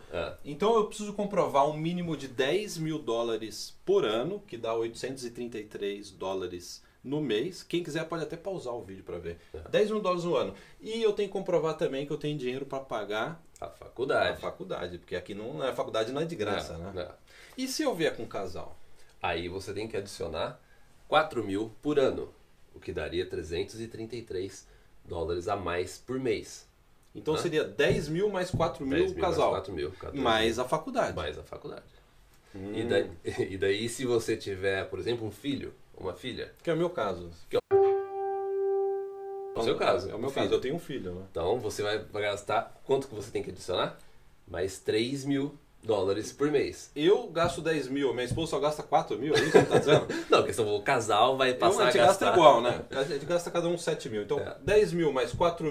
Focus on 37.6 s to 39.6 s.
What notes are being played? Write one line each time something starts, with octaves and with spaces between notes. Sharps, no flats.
G4